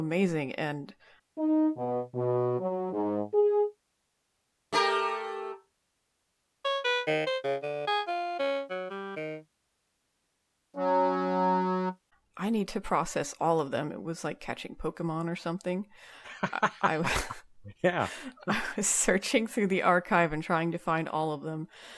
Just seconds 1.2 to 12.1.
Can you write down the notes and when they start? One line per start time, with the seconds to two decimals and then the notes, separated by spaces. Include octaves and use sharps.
1.38 D#4
1.77 B2
2.14 B2
2.60 F#3
2.92 G#2
3.33 G#4
4.73 A3 G4 A#4
6.65 C#5
6.84 B4
7.07 D#3
7.27 C5
7.44 C#3
7.63 D3
7.87 G#4
8.07 F4
8.39 C#4
8.70 F#3
8.90 G3
9.16 D#3
10.76 F#3 C#4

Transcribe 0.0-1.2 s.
amazing. And